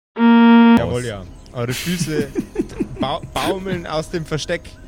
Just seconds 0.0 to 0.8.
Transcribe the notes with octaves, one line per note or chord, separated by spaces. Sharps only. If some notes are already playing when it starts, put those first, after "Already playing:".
A#3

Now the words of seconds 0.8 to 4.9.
Jawohl, ja. Eure Füße ba baumeln aus dem Versteck